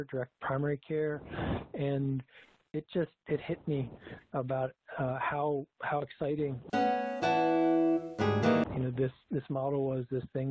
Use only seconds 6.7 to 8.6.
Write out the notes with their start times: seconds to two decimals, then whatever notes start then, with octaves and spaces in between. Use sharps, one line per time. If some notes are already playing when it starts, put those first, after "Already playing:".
6.73 B3 C#4 F#5
7.21 E2 E3 E4 F#5 A5
8.19 D2 G#2 G3 G#4
8.42 D#3 E3 G3 A3 A#3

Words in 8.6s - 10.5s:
you know this this model was, this thing